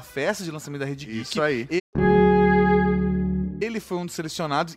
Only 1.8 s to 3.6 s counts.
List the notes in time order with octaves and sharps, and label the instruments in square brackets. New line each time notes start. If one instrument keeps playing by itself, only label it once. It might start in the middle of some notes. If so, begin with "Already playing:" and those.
[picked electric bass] D2 F#3 [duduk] G#4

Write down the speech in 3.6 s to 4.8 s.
Ele foi um dos selecionados.